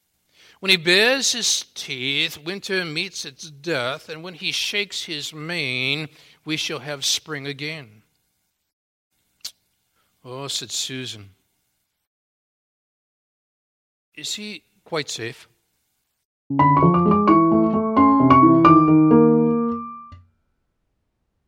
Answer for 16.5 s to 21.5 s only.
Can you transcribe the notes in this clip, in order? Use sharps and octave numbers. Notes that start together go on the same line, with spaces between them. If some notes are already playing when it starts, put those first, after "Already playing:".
Already playing: C#3
D3 B5
C#6
F3
D6
G#3
D6
E3 C#6
A3
A3
C#4 C6
C3
C#6
E3
D#3 D6
D#3
A#3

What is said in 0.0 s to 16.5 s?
When he bares his teeth, winter meets its death, and when he shakes his mane, we shall have spring again. Oh, said Susan. Is he quite safe?